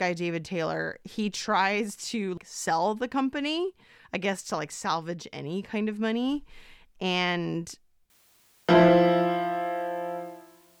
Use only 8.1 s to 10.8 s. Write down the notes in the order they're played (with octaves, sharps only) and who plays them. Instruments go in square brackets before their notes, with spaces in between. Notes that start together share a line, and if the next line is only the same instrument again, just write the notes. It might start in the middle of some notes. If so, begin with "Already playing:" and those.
[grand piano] F3 E4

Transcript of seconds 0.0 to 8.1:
guy David Taylor, he tries to sell the company, I guess to like salvage any kind of money, and